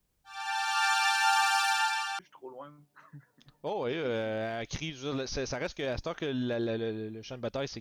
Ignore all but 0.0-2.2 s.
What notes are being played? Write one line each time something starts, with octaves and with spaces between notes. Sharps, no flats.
G5 A5 D6 F6 A6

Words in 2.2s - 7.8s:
Je suis trop loin. Oh oui, euh, elle crie. ça reste que à ce temps que la- la- la- le champ de bataille s'est